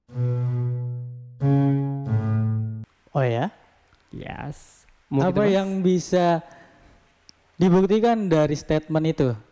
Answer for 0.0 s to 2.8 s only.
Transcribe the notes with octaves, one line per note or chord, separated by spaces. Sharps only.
B2
C#3
A2